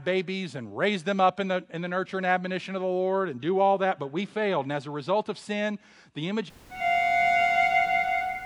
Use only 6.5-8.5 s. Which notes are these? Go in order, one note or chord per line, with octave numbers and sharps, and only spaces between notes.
F5 F#5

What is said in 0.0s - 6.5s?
babies and raise them up in the, in the nurture and admonition of the Lord and do all that, but we failed. And as a result of sin, the image